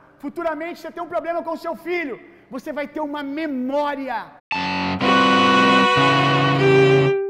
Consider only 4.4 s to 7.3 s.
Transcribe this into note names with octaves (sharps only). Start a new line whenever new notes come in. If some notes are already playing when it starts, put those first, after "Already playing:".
F#2 A5
G3 C4 F4 F#4 B4
C#3 E3
G4